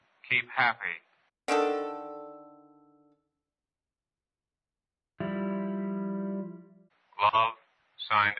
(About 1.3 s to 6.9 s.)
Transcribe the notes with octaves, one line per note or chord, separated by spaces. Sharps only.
D3 D#3 D4 A4
F3 G3 E4